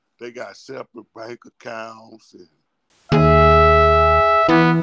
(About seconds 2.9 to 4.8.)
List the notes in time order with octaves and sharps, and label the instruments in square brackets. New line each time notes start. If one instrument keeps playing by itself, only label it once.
[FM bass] D#2 [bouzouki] G#4 [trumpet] E5
[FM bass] E3 [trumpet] B3